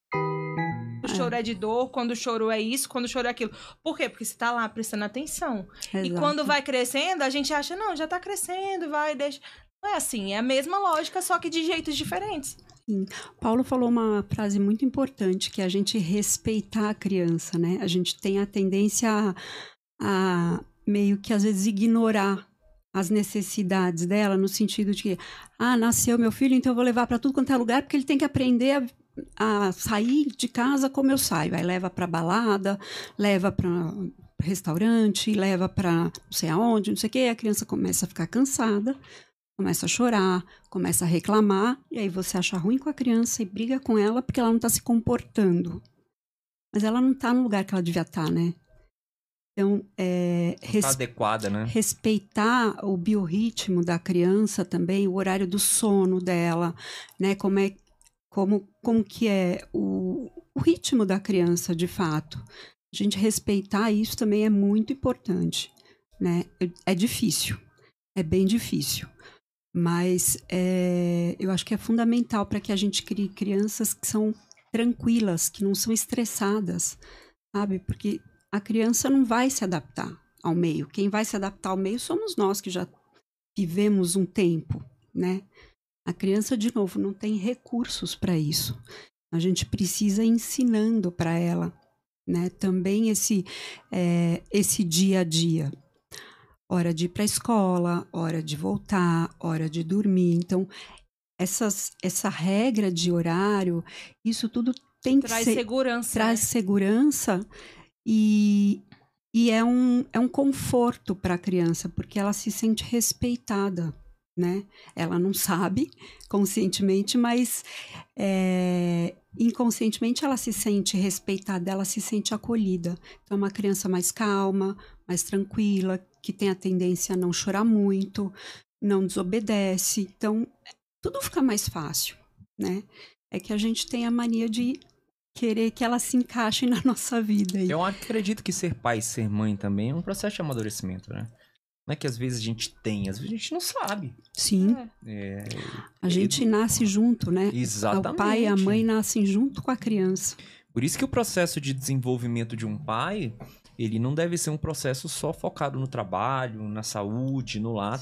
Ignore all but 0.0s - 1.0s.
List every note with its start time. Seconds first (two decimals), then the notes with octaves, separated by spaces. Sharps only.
0.12 D#3 G4 B4 B5 D#6 C7
0.56 D#3 E3 G#5 B6
0.71 A#2